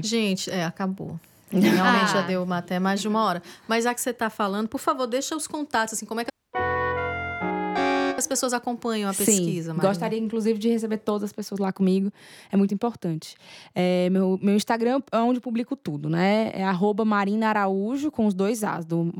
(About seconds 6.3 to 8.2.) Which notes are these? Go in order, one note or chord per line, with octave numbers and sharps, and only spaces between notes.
F1 F#4 B4 F#5
F5
F#3 D#4 G#4
C#4 F#4 F5 G5 D6